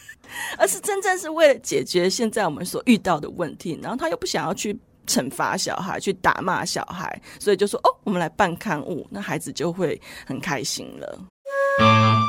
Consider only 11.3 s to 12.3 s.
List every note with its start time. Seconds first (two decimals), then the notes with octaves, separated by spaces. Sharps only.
11.47 C#5
11.79 A2 D6